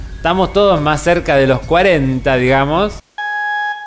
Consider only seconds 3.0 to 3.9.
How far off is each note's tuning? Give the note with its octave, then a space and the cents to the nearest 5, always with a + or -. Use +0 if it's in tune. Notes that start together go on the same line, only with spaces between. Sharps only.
G#5 +5